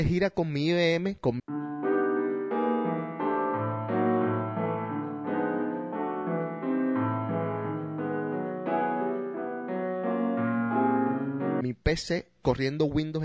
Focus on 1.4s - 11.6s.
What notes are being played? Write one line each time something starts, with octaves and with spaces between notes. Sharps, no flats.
D3
G3 B3 D#4 G4
G3
A#3 D#4 G#4 B4
E3
A3 D4 G4 C5
A2
F#3 A#3 D#4 F#4
A2
E3 A3
D3
F3 G#3 B3 D#4
F3
A3 D4 F#4
E3
G3 C4 D#4
A2
E3 G#3
D#3
G#3 B3
F#3
B3 E4 G#4 C#5
G3
B3 E4
F#3
A#3 C#4 F4
A#2
G3 C4 E4 G#4
C#3
F#3 A#3 D#4